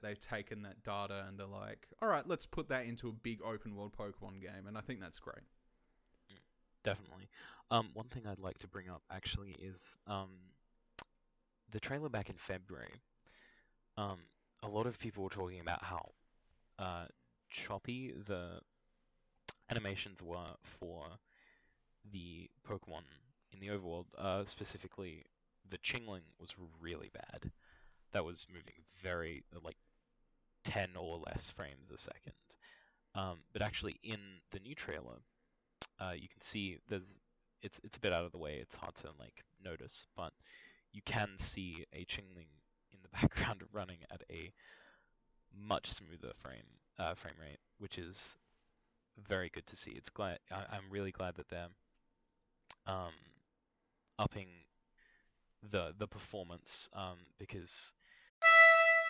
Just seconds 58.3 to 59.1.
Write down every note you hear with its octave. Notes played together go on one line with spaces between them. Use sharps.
E5